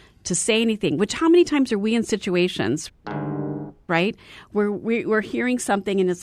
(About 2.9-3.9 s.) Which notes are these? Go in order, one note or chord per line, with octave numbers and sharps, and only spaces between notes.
D2 G#2 D3 D#3 G3